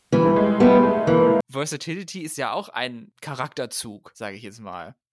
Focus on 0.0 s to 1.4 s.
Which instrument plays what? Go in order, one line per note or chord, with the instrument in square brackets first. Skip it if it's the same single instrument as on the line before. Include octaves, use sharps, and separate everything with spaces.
[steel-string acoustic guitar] E3 [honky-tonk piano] G3
[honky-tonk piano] A3
G#3
[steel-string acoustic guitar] G3 B3 [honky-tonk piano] A3
[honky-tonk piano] A3
[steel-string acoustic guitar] E3 [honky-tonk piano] A#3